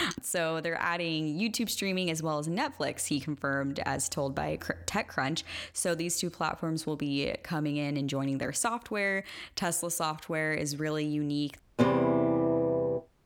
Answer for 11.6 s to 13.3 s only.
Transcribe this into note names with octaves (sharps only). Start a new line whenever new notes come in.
E2 C3 E3 G3